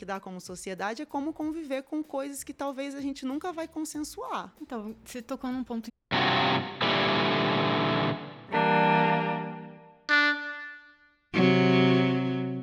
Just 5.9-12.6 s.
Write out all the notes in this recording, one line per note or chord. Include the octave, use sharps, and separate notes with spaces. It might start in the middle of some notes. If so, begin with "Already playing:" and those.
G2 C3 F#3 A3 F4 F#4
A#2 D3 E3 G3
E3 G3 A#3 D4
D4
C3 F#3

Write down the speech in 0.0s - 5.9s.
que dar como sociedade é como conviver com coisas que talvez a gente nunca vai consensuar. Então, você tocou num ponto